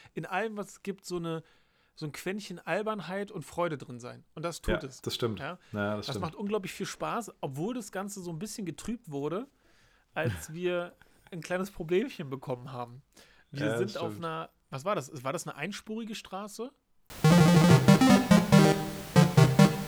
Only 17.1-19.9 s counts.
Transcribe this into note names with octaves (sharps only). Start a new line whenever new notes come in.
D#3
F3
D#3
F3
D#3
F3
C3 D#3
D#3 G3
C4
G3 B3
F3 G#3
D#3 G3
D3 F3
C3 D#3
D#3 G3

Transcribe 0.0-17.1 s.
in allem, was es gibt, so eine so ein Quäntchen Albernheit und Freude drin sein. Und das tut es. Das stimmt. Ja? ja das, das stimmt. macht unglaublich viel Spaß, obwohl das Ganze so ein bisschen getrübt wurde, als wir ein kleines Problemchen bekommen haben. Wir ja, sind auf einer, was war das? War das eine einspurige Straße?